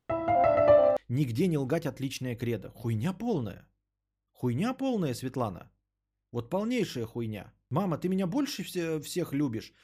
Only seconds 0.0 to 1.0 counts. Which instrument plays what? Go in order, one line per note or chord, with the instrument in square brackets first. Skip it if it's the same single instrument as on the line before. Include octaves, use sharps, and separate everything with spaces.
[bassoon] E4 [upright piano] E5
[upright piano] F5
[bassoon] C4
[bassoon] D4 [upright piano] E5
[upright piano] E5
D5
[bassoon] C4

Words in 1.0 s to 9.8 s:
Нигде не лгать отличная кредо. Хуйня полная. Хуйня полная, Светлана. Вот полнейшая хуйня. Мама, ты меня больше все- всех любишь?